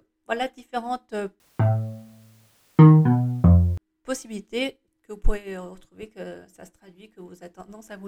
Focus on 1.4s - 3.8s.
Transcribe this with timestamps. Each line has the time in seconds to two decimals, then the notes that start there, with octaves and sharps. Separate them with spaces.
1.59 A2
2.79 D#3
3.05 B2
3.44 F2